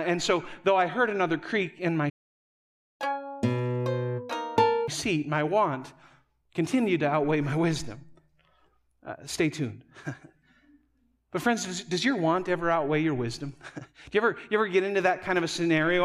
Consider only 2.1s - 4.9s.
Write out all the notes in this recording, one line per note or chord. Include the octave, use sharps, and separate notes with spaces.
C#4 G#5
B2
C5
A#3 D#4 A#4
A#4 A5